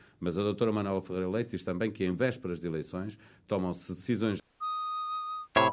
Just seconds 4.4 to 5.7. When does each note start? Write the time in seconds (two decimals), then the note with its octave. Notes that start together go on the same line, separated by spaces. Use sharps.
4.61 D#6
5.56 A2 C3 E4 C5 C#5 B5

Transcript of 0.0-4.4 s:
Mas a doutora Manuela Ferreira Leite diz também que em vésperas de eleições tomam-se decisões